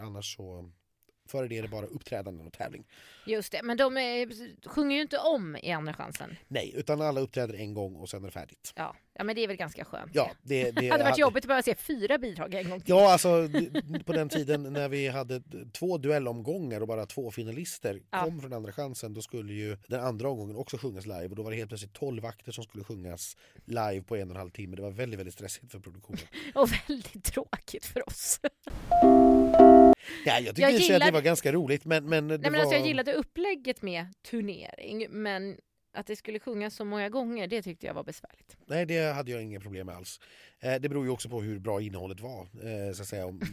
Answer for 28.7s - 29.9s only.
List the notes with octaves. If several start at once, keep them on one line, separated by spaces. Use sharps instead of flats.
F5
C4 E4 G4 E5
E5
C4 E4 G4 F5